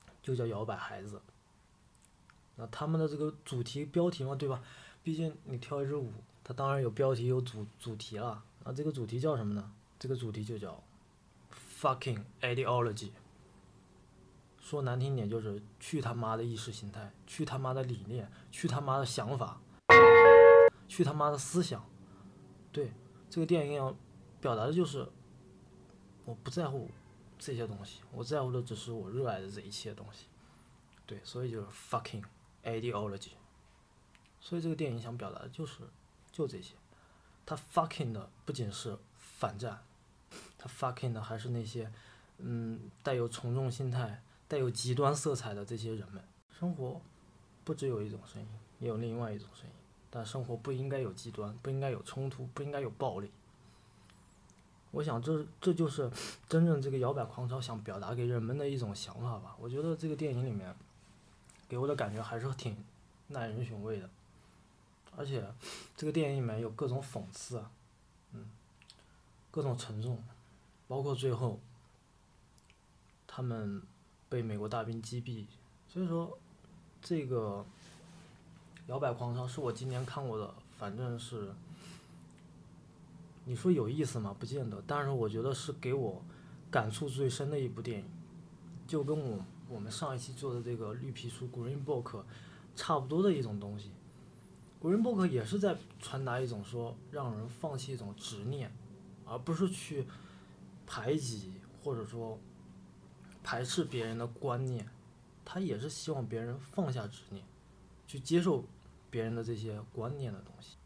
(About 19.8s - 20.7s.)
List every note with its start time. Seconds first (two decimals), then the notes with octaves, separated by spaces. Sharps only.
19.90 A#4 C#6 A#6 C7
20.03 A5
20.25 A#4 C#5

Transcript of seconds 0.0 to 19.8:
就叫摇摆孩子。那他们的这个主题标题嘛，对吧？毕竟你跳一支舞。它当然有标题有主主题了，那这个主题叫什么呢？这个主题就叫 “fucking ideology”。说难听点就是去他妈的意识形态，去他妈的理念，去他妈的想法，